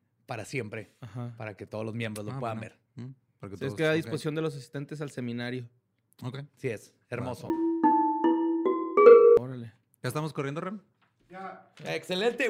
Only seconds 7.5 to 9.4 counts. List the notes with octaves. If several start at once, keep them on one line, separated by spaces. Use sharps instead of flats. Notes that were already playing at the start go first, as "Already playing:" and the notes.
Already playing: E4
D#4
E4
F#4
G#4
A#4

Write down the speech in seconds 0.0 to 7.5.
para siempre, Ajá. para que todos los miembros lo Ah, puedan bueno. ver. Mm, para que Sí, es todos- que a disposición de los asistentes al seminario. Ok. Sí es, hermoso.